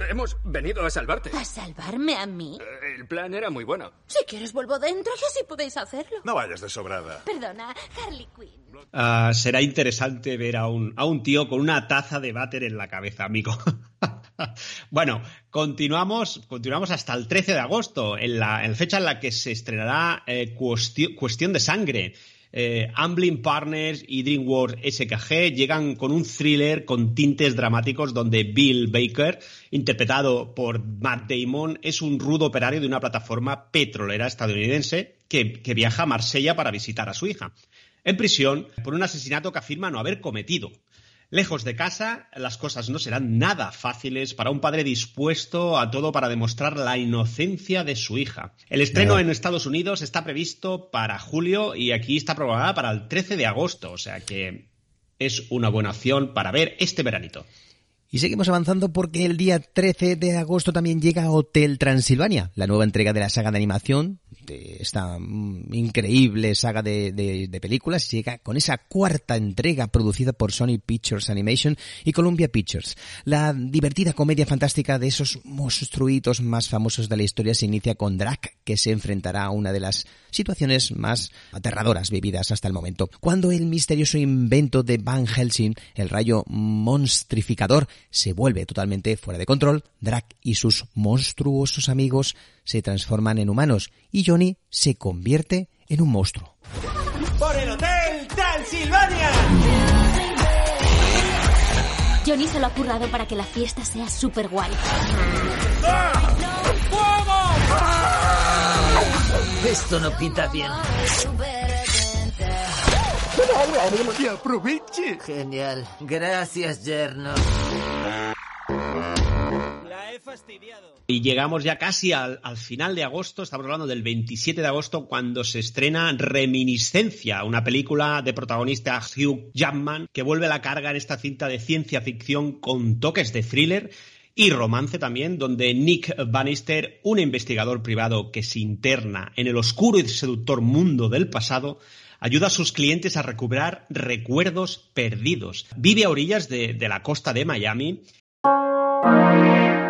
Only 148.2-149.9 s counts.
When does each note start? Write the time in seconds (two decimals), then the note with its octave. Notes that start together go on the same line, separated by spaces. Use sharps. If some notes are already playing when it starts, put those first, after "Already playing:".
148.44 C#4 C5
149.03 F3 A#3 D#4 E5 B5